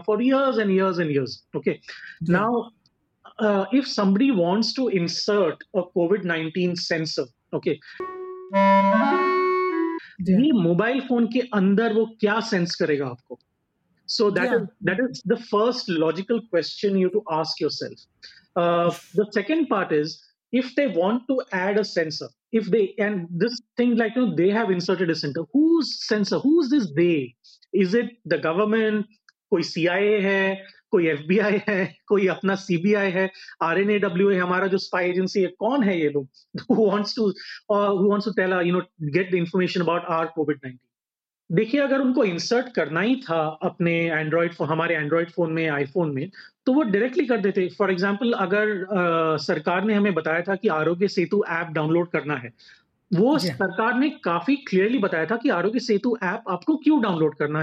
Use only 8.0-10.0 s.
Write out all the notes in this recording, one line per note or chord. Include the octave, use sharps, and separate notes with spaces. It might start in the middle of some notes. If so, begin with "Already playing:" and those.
Already playing: F#4
G3
G3
A3
C#4
F#4
E4